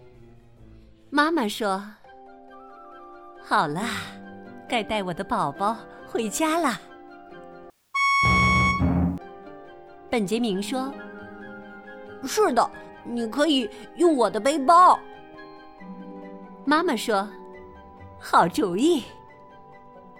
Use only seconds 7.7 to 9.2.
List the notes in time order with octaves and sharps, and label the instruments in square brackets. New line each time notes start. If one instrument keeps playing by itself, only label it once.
[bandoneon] C#6
[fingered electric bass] D#1 B1
E1 F2 C#3